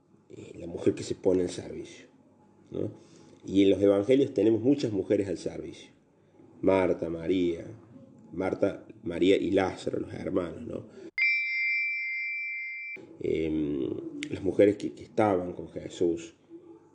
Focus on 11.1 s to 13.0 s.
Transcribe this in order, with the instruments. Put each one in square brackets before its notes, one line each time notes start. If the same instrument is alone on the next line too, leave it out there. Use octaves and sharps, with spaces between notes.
[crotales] C7 D7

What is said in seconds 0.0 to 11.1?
la mujer que se pone al servicio, ¿no? Y en los evangelios tenemos muchas mujeres al servicio. Marta, María, Marta, María y Lázaro, los hermanos, ¿no?